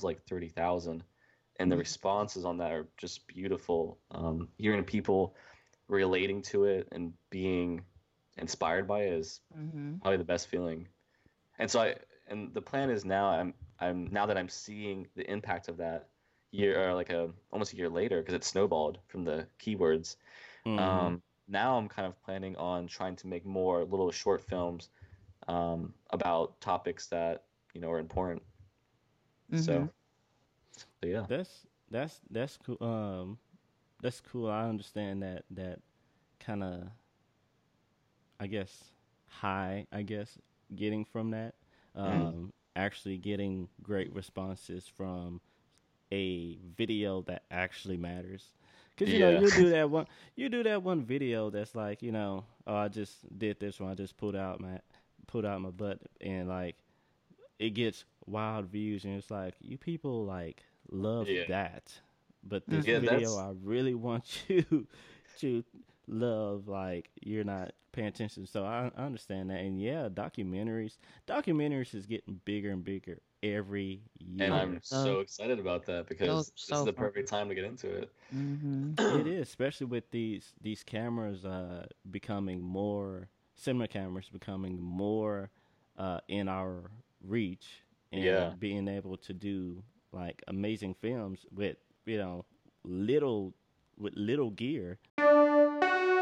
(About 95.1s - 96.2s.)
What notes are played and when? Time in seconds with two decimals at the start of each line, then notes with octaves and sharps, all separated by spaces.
95.18 D4
95.82 F#4